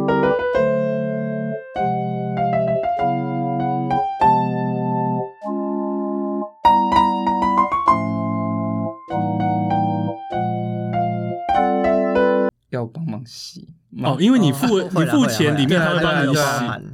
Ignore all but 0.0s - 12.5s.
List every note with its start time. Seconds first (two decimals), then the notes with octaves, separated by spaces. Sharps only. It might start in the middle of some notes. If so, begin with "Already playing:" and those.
Already playing: D3 G3 C4 E4 G4
0.08 A#4
0.23 B4
0.39 B4
0.55 D3 F#3 A3 C5
1.76 C3 F3 G#3 F#5
2.37 F5
2.53 E5
2.67 E5
2.83 F5
2.99 C#3 F#3 B3 E4 F5
3.60 F#5
3.91 G5
4.21 C3 F3 G#3 B3 A5
5.43 G#3 C#4 F4
6.65 G3 B3 E4 A#5
6.92 B5
6.96 A#5
7.27 A#5
7.42 B5
7.58 C6
7.72 C#6
7.87 A2 F3 A3 C#4 C6
9.10 A2 E3 G3 A#3 D#4 F#5
9.40 F#5
9.70 G5
10.32 A#2 F3 G#3 F#5
10.93 F5
11.49 G5
11.54 G3 C4 F4 A4 D5 F#5
11.84 E5
12.15 B4